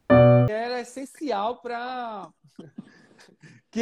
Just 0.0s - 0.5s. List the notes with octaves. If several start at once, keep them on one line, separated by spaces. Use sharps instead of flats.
B2 D5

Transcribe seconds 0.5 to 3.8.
era essencial para que